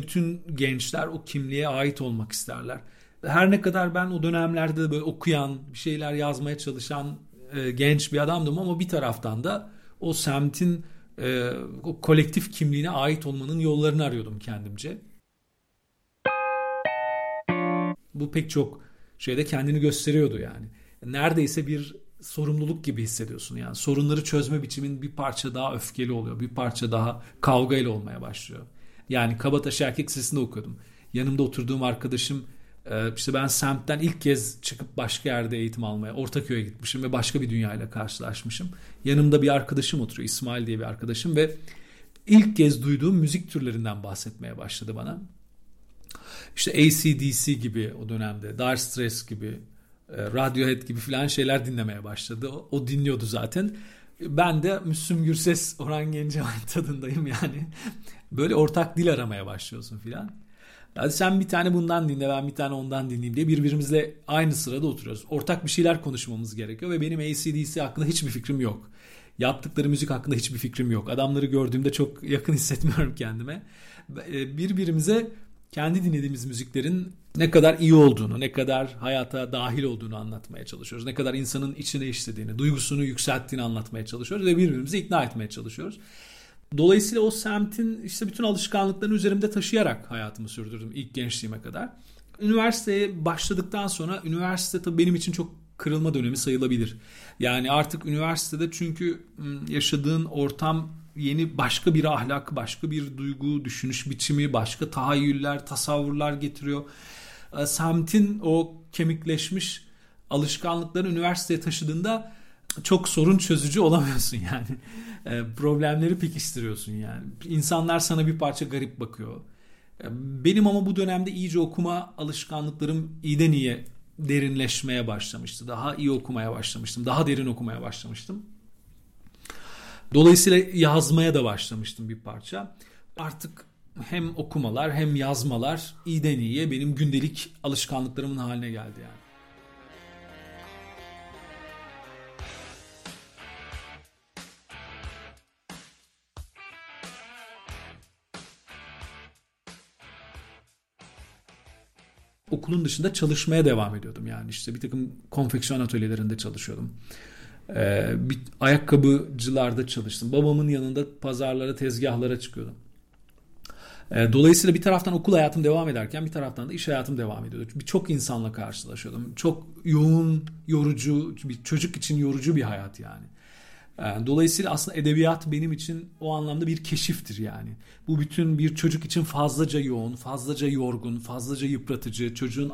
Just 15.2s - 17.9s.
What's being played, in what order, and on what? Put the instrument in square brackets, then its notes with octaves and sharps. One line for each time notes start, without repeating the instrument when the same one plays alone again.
[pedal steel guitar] C5 G#5 D#6
D#5 F#5 A5
F3 D4 F4 C#5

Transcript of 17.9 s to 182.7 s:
Bu pek çok şeyde kendini gösteriyordu yani. Neredeyse bir sorumluluk gibi hissediyorsun yani. Sorunları çözme biçimin bir parça daha öfkeli oluyor. Bir parça daha kavgayla olmaya başlıyor. Yani Kabataş Erkek Lisesi'nde okuyordum yanımda oturduğum arkadaşım e, işte ben semtten ilk kez çıkıp başka yerde eğitim almaya Ortaköy'e gitmişim ve başka bir dünyayla karşılaşmışım. Yanımda bir arkadaşım oturuyor İsmail diye bir arkadaşım ve ilk kez duyduğum müzik türlerinden bahsetmeye başladı bana. İşte ACDC gibi o dönemde, Dire Straits gibi, e, Radiohead gibi filan şeyler dinlemeye başladı. O, o dinliyordu zaten. Ben de Müslüm Gürses, Orhan Gencebay tadındayım yani. Böyle ortak dil aramaya başlıyorsun filan. Hadi sen bir tane bundan dinle ben bir tane ondan dinleyeyim diye birbirimizle aynı sırada oturuyoruz. Ortak bir şeyler konuşmamız gerekiyor ve benim ACDC hakkında hiçbir fikrim yok. Yaptıkları müzik hakkında hiçbir fikrim yok. Adamları gördüğümde çok yakın hissetmiyorum kendime. E, birbirimize kendi dinlediğimiz müziklerin ne kadar iyi olduğunu, ne kadar hayata dahil olduğunu anlatmaya çalışıyoruz. Ne kadar insanın içine işlediğini, duygusunu yükselttiğini anlatmaya çalışıyoruz ve birbirimizi ikna etmeye çalışıyoruz. Dolayısıyla o semtin işte bütün alışkanlıklarını üzerimde taşıyarak hayatımı sürdürdüm ilk gençliğime kadar. Üniversiteye başladıktan sonra üniversite tabii benim için çok kırılma dönemi sayılabilir. Yani artık üniversitede çünkü yaşadığın ortam yeni başka bir ahlak, başka bir duygu, düşünüş biçimi, başka tahayyüller, tasavvurlar getiriyor. Semtin o kemikleşmiş alışkanlıkları üniversiteye taşıdığında çok sorun çözücü olamıyorsun yani. E, problemleri pekiştiriyorsun yani. İnsanlar sana bir parça garip bakıyor. E, benim ama bu dönemde iyice okuma alışkanlıklarım iyiden iyiye derinleşmeye başlamıştı. Daha iyi okumaya başlamıştım. Daha derin okumaya başlamıştım. Dolayısıyla yazmaya da başlamıştım bir parça. Artık hem okumalar hem yazmalar iyiden iyiye benim gündelik alışkanlıklarımın haline geldi yani. Okulun dışında çalışmaya devam ediyordum. Yani işte bir takım konfeksiyon atölyelerinde çalışıyordum. Ee, bir ayakkabıcılarda çalıştım. Babamın yanında pazarlara, tezgahlara çıkıyordum. Ee, dolayısıyla bir taraftan okul hayatım devam ederken bir taraftan da iş hayatım devam ediyordu. Birçok insanla karşılaşıyordum. Çok yoğun, yorucu, bir çocuk için yorucu bir hayat yani. Ee, dolayısıyla aslında edebiyat benim için o anlamda bir keşiftir yani. Bu bütün bir çocuk için fazlaca yoğun, fazlaca yorgun, fazlaca yıpratıcı, çocuğun